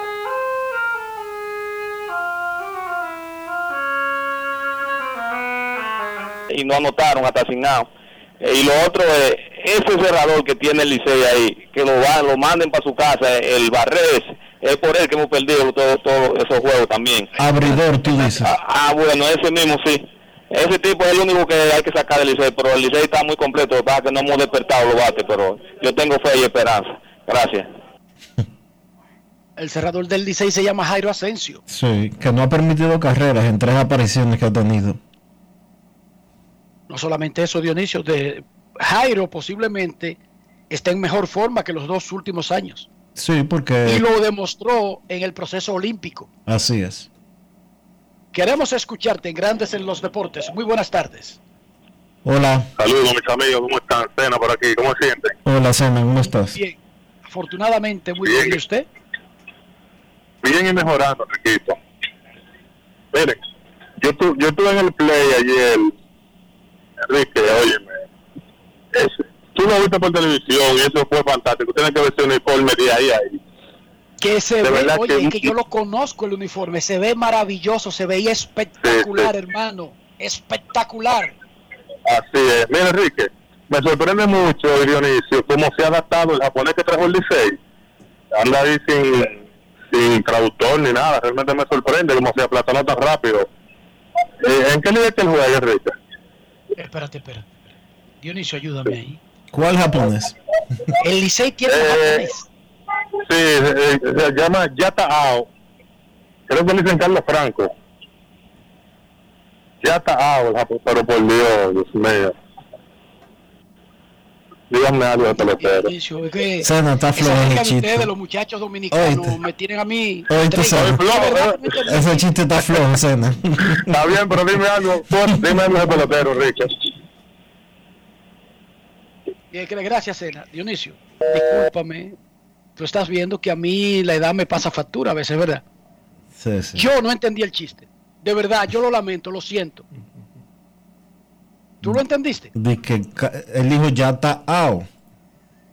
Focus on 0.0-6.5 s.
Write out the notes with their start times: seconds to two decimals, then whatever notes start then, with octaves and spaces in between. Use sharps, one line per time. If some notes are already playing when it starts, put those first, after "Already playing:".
Already playing: G#4
0.26 C5
0.72 A#4
0.94 A4
1.17 G#4
2.09 F4
2.60 G4
2.73 F#4
2.87 F4
3.01 E4
3.47 F4
3.70 C#4
4.84 C#4
5.00 C4
5.15 A#3
5.30 B3
5.76 A3
5.99 G#3
6.17 G3
6.22 G#3